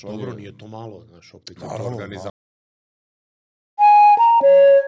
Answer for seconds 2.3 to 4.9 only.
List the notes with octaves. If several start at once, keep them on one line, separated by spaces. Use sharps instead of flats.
G#5
A#5
C#5